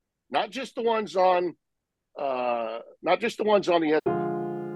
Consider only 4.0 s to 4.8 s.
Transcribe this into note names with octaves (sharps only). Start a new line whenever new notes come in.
D3 F3 G#3 F4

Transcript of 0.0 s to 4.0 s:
not just the ones on uh, not just the ones on the